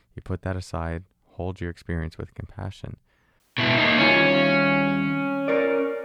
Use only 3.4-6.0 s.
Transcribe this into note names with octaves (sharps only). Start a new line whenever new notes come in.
B2 E4
A#3 D#4
C2 D#3 C#4 F4
A#4 D5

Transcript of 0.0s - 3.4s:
you put that aside, hold your experience with compassion.